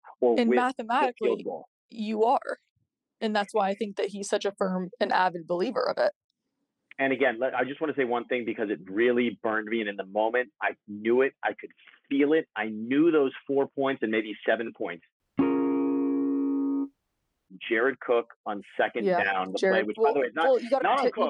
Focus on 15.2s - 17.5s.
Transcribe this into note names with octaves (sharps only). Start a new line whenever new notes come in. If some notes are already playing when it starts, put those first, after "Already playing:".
C#4 F4 G#4 A#4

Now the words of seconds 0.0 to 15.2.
or And with the field goal? you are. And that's why I think that he's such a firm and avid believer of it. And again, let, I just want to say one thing because it really burned me. And in the moment, I knew it. I could feel it. I knew those four points and maybe seven points.